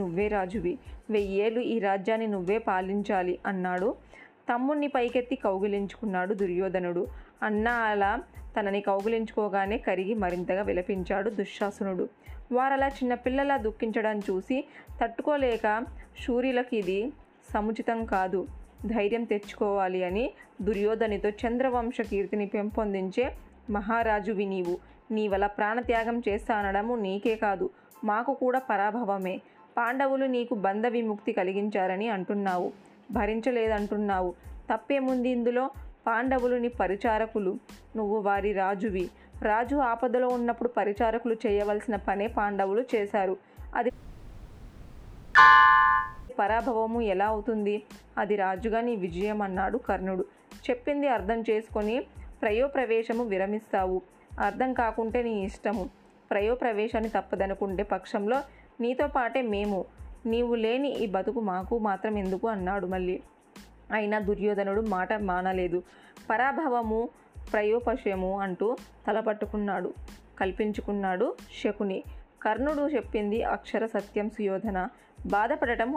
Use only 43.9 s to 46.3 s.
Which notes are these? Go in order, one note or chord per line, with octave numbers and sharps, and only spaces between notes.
A5 C6 D6 F#6 G#6 A6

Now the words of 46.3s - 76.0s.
పరాభవము ఎలా అవుతుంది? అది రాజుగా నీ విజయం అన్నాడు కర్ణుడు. చెప్పింది అర్థం చేసుకొని ప్రయోప్రవేశము విరమిస్తావు. అర్థం కాకుంటే నీ ఇష్టము. ప్రయోప్రవేశాన్ని తప్పదనుకుంటే పక్షంలో నీతో పాటే మేము. నీవు లేని ఈ బతుకు మాకు మాత్రం ఎందుకు అన్నాడు మళ్ళీ. అయినా దుర్యోధనుడు మాట మానలేదు. పరాభవము ప్రయోపశయము అంటూ తలపట్టుకున్నాడు. కల్పించుకున్నాడు శకుని. కర్ణుడు చెప్పింది అక్షర సత్యం సుయోధన. బాధపడటం